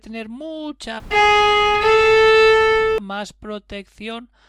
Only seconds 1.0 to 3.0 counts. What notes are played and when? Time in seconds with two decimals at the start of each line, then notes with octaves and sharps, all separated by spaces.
1.12 G#4
1.82 A4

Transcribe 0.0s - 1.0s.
tener mucha